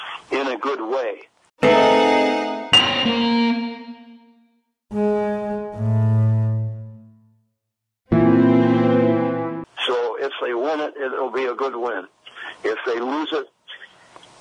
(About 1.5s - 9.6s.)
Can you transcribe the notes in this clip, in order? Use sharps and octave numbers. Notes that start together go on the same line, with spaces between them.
A3 C4 D#4 G#4 B4 F#5
C#4 C5 F7
A#3 A#4
G#3
A2
A#2 E3 C4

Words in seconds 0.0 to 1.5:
in a good way.